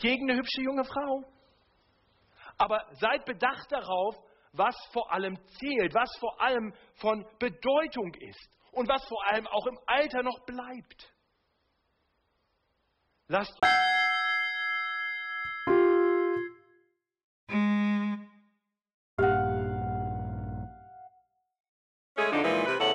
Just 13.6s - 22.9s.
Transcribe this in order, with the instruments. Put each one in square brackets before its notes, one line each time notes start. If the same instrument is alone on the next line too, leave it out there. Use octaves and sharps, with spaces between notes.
[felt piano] F#5 G6 [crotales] E6 G#6 C7
[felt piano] F4 G4
[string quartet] G#3
[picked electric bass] A#1 G2 A#2 [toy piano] G4 [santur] F5 F#5
[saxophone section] G#3 A3 C#4 G#4
F2 D3 F3 D4 D#4
A#2 E3 F3 G#3 D#4
C3 B4
E2 C#3 A3 A4 F#5